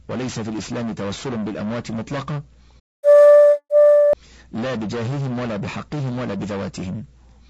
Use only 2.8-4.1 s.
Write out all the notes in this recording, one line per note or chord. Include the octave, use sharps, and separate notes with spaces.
D5
D5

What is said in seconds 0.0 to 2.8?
وليس في الإسلام توسل بالأموات مطلقة